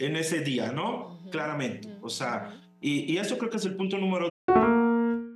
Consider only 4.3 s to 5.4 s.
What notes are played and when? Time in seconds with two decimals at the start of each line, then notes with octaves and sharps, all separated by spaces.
4.48 F#4
4.55 A3
4.63 A#3